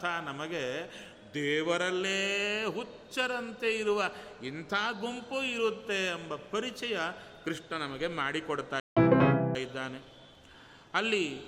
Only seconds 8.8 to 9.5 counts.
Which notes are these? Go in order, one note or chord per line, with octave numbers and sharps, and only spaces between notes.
C3 E3 G3 E4
C4
C#3 C#4